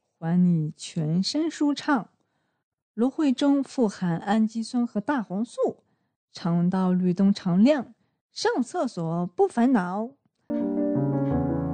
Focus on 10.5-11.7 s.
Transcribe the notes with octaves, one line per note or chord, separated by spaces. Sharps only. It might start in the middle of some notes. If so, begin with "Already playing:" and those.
Already playing: A#3 D4
G3
D4
C#3
C#4
E2
E3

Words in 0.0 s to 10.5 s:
还你全身舒畅。芦荟中富含氨基酸和大黄素，肠道律动常亮，上厕所不烦恼。